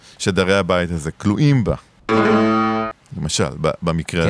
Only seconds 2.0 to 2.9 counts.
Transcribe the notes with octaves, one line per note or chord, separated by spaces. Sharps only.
A2
G#3
A2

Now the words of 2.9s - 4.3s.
למשל, במקרה כן.